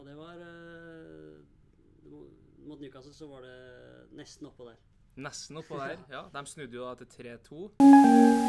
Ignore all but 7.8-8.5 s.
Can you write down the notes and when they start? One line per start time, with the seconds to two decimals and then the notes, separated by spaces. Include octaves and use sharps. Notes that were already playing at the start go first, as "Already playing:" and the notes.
Already playing: C#4 G#5
7.93 G#5
8.04 A#3 G5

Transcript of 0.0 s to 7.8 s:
Og det var uh, Mot Newcastle så var det nesten oppå der. Nesten oppå der. Ja, De snudde jo da til 3-2.